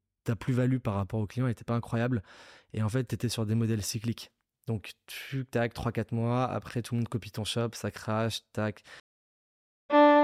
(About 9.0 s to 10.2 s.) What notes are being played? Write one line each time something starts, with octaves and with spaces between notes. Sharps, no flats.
D4